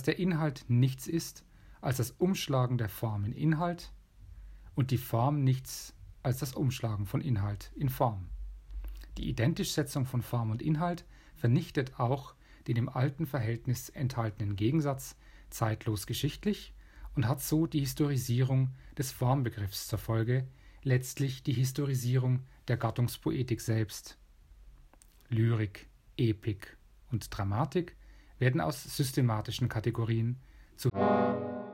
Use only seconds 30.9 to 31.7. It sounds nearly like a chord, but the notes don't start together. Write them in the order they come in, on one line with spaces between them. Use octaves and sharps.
G2 B2 G#3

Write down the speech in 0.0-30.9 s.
der Inhalt nichts ist als das Umschlagen der Form in Inhalt und die Form nichts als das Umschlagen von Inhalt in Form. Die Identischsetzung von Form und Inhalt vernichtet auch den im alten Verhältnis enthaltenen Gegensatz zeitlos geschichtlich und hat so die Historisierung des Formbegriffs zur Folge, letztlich die Historisierung der Gattungspoetik selbst. Lyrik, Epik und Dramatik werden aus systematischen Kategorien zu